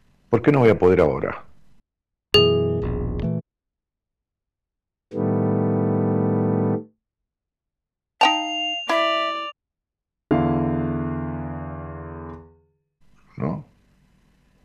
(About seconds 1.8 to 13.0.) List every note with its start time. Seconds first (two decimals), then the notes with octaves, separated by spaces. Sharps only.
2.34 F#2 B2 E3 G#4
2.82 D#1 A#1 B2
3.23 A#2 E3 A3
5.13 A2 D#3 G3 A3 B3
8.21 D#4 F5 G5 A5 F7
8.89 E4 D5 E5
10.31 E2 D3 E4 F5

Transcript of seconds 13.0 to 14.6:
¿No?